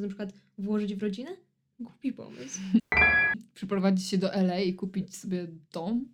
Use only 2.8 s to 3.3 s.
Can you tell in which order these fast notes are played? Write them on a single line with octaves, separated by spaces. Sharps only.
B6 D7 G#6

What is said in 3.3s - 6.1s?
Przyprowadzić się do LA i kupić sobie dom.